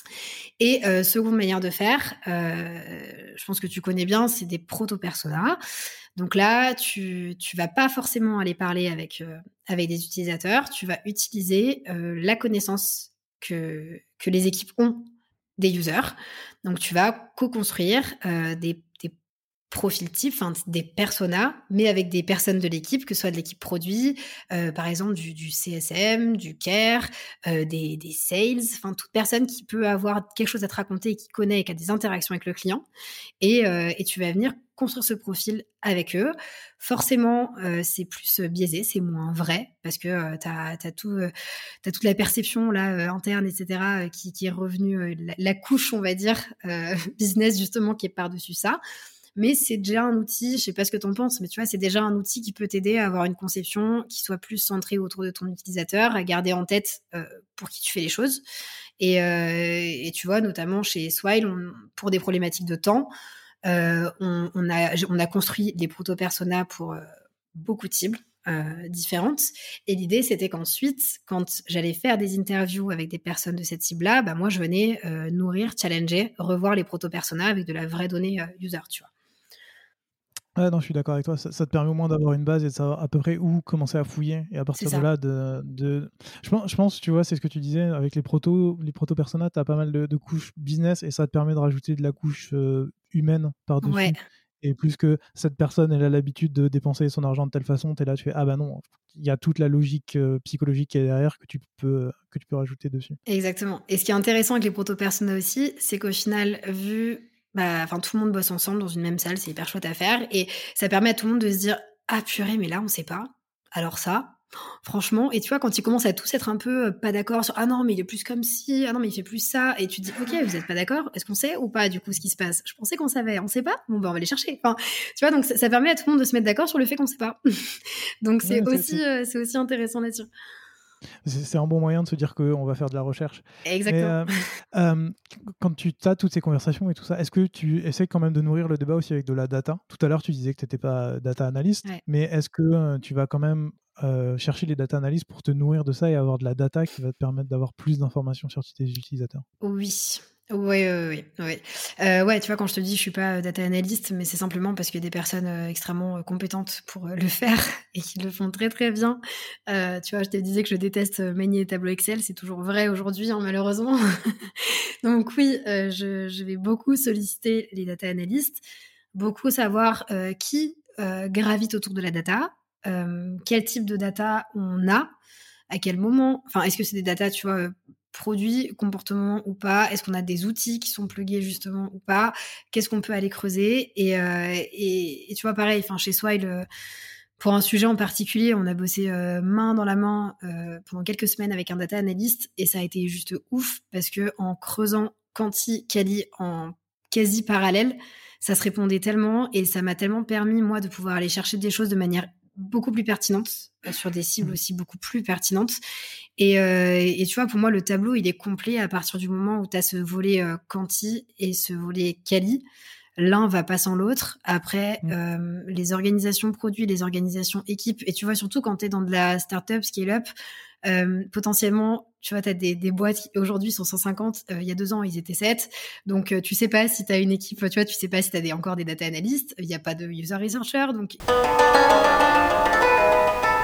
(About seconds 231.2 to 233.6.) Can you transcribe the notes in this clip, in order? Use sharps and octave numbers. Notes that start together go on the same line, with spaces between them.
B3
D3
B3 D4
D3 C#4
G#3 C#4
F3 D4
F3 D4
F3
G#3
F3
A4
D3 B4
G#3
B3
B3
C#3 A4